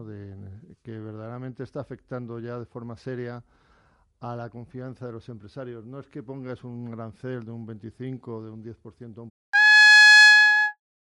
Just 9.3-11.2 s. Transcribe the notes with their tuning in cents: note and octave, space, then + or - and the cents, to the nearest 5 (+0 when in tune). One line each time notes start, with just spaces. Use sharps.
G#5 +30